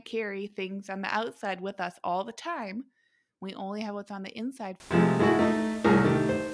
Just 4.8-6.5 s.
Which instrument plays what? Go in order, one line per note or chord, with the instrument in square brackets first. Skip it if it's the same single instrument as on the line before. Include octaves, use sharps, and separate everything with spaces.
[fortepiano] C3 F3 G#3 A3
G#3 A3 E4 F#4
A3 D#4
C2 A2 G#4 A#4
D#3 A3 G4
C5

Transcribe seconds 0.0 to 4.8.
carry things on the outside with us all the time, we only have what's on the inside